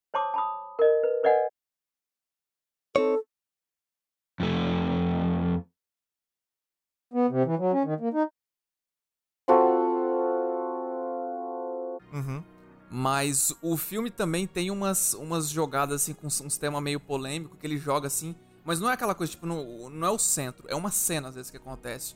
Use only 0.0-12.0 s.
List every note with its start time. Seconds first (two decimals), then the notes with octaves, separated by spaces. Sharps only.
0.14 C5 C#5 A5 C6 D6 D#6
0.34 A5 B5 D#6
0.79 A#4 D#5
1.03 B4
1.23 A#4 B4 D5 D#5 F#5 G#5
2.96 C4 D#4 A4 C#5
4.40 F2 A3
7.14 B3
7.29 C3
7.45 E3
7.58 F#3
7.73 C#4
7.84 D#3
8.00 A#3
8.13 D#4
9.48 C4 F4 F#4 A4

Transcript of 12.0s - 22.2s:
Uhum. Mas o filme também tem umas, umas jogadas assim com uns temas meio polêmico que ele joga assim. Mas não é aquela coisa, tipo, não, não é o centro. É uma cena, às vezes, que acontece.